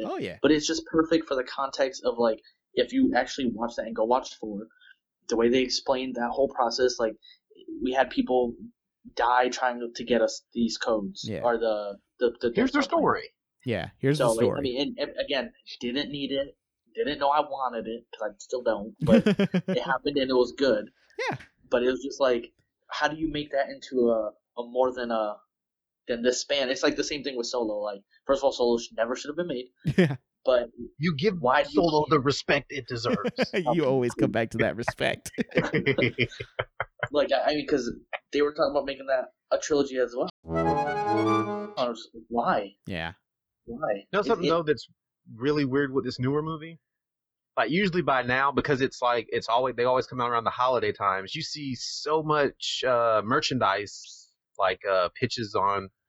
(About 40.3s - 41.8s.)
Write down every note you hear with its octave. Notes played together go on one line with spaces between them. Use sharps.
E2
E5
D3 G#5
G#5
G#3 F#5
G#5
A2 G#5
C#6
G#3 D6
G#3